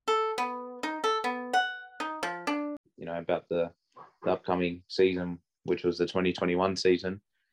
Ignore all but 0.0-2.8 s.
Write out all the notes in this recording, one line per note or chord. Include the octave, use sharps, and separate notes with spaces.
A4
B3
D#4
A4
B3
F#5
D#4
F3
D4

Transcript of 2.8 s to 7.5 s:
you know, about the, the upcoming season which was the 2021 season.